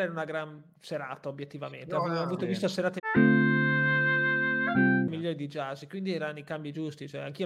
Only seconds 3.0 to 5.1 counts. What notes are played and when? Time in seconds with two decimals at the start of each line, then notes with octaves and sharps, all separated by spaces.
3.04 A4
3.15 D3 A3 C4 F4 C5
4.68 F5
4.75 C3 G3 C4 F4 G5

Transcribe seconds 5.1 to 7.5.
migliori di Jasi, quindi erano i cambi giusti. Cioè, anch'io